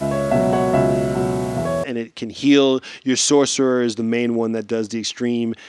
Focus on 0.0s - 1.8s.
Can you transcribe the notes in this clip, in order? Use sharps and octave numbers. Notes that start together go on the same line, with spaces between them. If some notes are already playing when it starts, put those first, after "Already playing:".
Already playing: C#2 E5
C#5
B2 F#3 E5
C#5 F#5
C#2 E5
B2 F#3
E2 E5
C#5